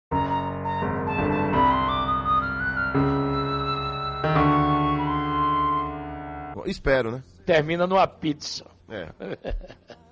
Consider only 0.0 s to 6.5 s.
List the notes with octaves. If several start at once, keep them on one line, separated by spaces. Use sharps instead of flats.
F#1 F#2 A#5
A#5
A#5
G#1 G#2
A5
G1 G2
A5
C2 C3 B5
C6
D6
D#6
D#6
F6
F#6
F6
C#2 C#3 E6
D#3
D2 D3 C#6
B5
C6